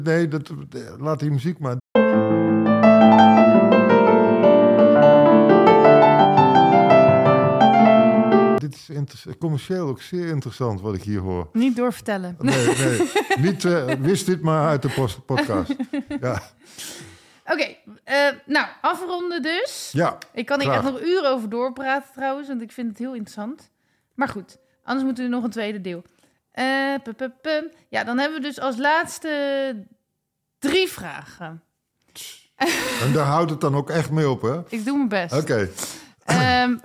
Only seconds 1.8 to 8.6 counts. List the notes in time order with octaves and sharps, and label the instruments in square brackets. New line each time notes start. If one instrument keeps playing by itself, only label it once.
[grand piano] A3 C5
A2
E3
A2
A2 D5
A3 E5
A2 G5
A5
A2 G5
A#2 E5
G3
G3 C5
G3 A#4
A#2 A4
A#2
G3 D4
A#2
A3 D4
D3
D4
D3
E4
A3
F3 G4
F3 A4
D3 E5
D3 A5
G3 G5
C3 A5
E3 G5
G3 F5
C3 E5
C3
C3 D5
C3
A3 G5
F5
A3
E5
A#2
A3
A3 G4